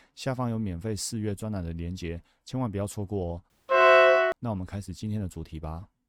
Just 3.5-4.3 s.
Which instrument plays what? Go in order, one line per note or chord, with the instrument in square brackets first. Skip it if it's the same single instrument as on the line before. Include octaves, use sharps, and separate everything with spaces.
[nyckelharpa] F#4 E5 [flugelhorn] C5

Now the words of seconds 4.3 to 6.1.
那我们开始今天的主题吧。